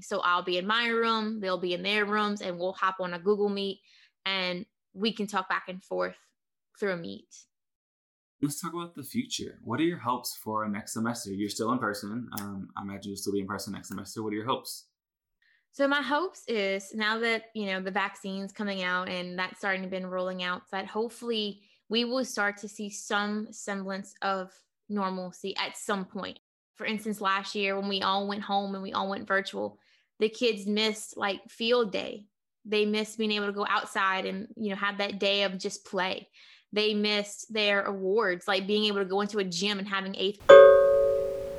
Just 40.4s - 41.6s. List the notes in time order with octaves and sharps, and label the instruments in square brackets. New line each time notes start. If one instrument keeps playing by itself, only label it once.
[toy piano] G4 A4 C5 C#5 D#6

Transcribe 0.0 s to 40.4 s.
So I'll be in my room, they'll be in their rooms, and we'll hop on a Google Meet and we can talk back and forth through a meet let's talk about the future. What are your hopes for next semester? You're still in person. Um, I imagine you'll still be in person next semester. What are your hopes? So my hopes is now that you know the vaccine's coming out and that's starting to been rolling out, that hopefully we will start to see some semblance of normalcy at some point. For instance, last year when we all went home and we all went virtual, the kids missed like field day. They missed being able to go outside and you know have that day of just play they missed their awards, like being able to go into a gym and having eighth